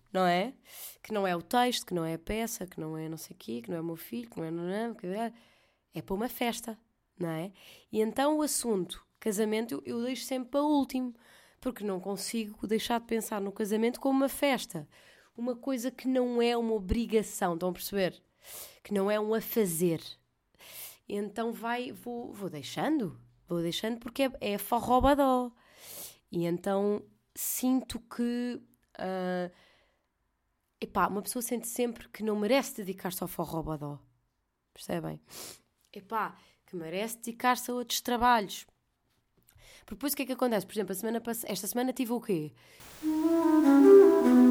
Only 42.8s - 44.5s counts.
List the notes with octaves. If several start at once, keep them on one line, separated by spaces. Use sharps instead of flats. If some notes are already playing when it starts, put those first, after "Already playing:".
D#4
E4
D#4
C#4
G4
E4
B3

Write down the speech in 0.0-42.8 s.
não é? Que não é o texto, que não é a peça, que não é não sei o quê, que não é o meu filho, que não é... Não, que é, é para uma festa, não é? E então o assunto casamento eu, eu deixo sempre para último, porque não consigo deixar de pensar no casamento como uma festa. Uma coisa que não é uma obrigação, estão a perceber? Que não é um a fazer. Então vai, vou, vou deixando, vou deixando porque é, é forrobadó. E então sinto que. ah, epá, uma pessoa sente sempre que não merece dedicar-se ao forrobadó. Percebem? Epá, que merece dedicar-se a outros trabalhos. Porque depois o que é que acontece? Por exemplo, semana esta semana tive o quê?